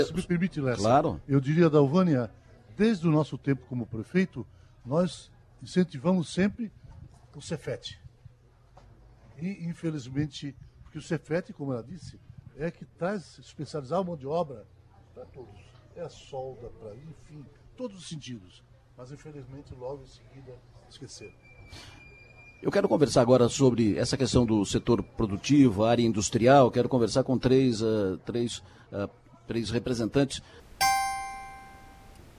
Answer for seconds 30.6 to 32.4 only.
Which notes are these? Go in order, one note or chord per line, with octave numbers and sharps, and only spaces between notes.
G5 C6